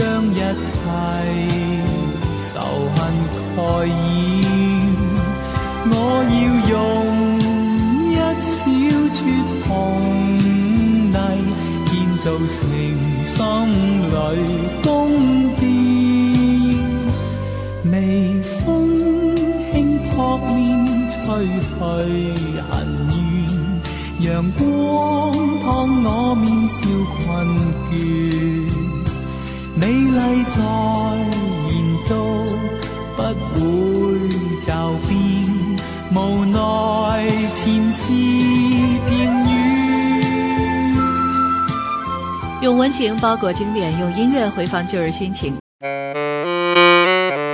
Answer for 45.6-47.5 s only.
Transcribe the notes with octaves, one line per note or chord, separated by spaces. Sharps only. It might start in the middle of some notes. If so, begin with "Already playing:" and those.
C#3
D3
F3
F3
F#3
C#3
D3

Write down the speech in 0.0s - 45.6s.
情包裹经典，用音乐回放旧日心情。